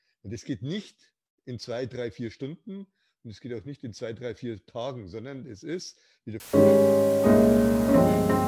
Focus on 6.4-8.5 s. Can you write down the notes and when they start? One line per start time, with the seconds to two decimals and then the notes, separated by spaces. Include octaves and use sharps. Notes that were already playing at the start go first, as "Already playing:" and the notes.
6.53 G#2 D#3 G3 C#4
7.24 C2 A#2 G#3 D#4
7.88 C#4
7.94 G1 G2 F3 G#3 C4
8.29 C4